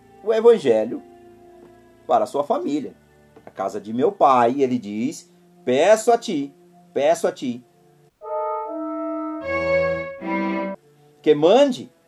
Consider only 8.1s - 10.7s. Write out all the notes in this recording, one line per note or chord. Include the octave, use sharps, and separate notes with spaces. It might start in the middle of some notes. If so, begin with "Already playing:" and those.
A4 A#4 D#5
D#4 E5
E2 C#5
G3 B3 C4 E4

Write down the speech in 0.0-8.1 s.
o evangelho para a sua família. A casa de meu pai, ele diz: "Peço a ti, peço a ti